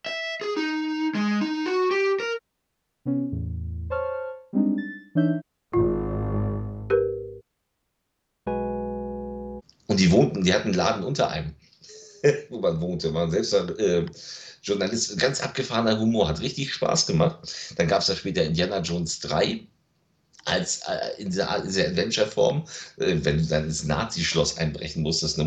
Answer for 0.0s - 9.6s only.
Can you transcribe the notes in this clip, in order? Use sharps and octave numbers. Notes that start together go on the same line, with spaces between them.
E5
G#4
D#4
G#3
D#4
F#4
G4
A#4
C3 B3 C#4
E2 A2
C5 C#5 A5 C#6 F6
G3 G#3 C4 D4 D#4
A6
E3 D4 D#4 C#5 E5 G6
G#1 F4
G4 A#4 B4
B1 G#3 F#4 B4 G#5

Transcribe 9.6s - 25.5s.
und die wohnten, die hatten einen Laden unter einem, wo man wohnte. Man selbst äh, Journalist, ganz abgefahrener Humor, hat richtig Spaß gemacht. Dann gab es da später Indiana Jones 3 als äh, in dieser, dieser Adventure-Form, äh, wenn du dann ins Nazi-Schloss einbrechen musstest, dann